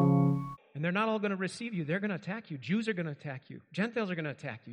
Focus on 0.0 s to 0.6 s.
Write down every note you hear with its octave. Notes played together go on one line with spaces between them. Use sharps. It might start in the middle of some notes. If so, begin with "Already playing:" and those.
Already playing: C#3 F3 C#6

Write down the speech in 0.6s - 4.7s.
and they're not all going to receive you. They're going to attack you. Jews are going to attack you. Gentiles are going to attack you.